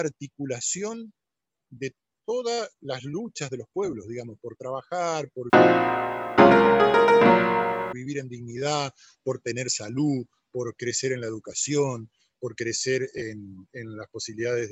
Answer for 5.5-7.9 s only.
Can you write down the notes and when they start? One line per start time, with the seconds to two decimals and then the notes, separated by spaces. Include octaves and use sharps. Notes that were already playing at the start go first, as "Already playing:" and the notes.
5.53 A#1 A#2 F3 C4 D#4 F#4
6.38 C#2 C3 F#3 C#4 F4 G#4
6.51 A#4
6.65 A#4
6.80 G#4
6.94 A#4
7.08 A#4
7.22 A#1 A#2 F#3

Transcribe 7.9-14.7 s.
vivir en dignidad, por tener salud, por crecer en la educación, por crecer en, las posibilidades